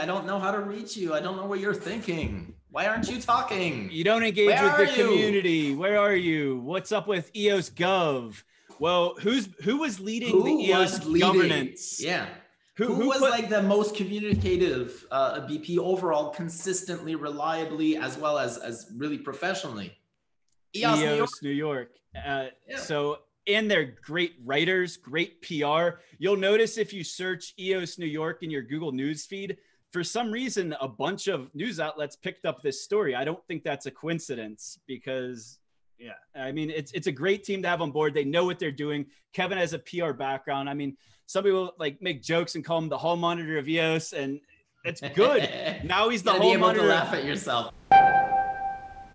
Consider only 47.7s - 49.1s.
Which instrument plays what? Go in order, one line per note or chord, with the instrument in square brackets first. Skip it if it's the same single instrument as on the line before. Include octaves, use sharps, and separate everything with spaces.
[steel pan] G5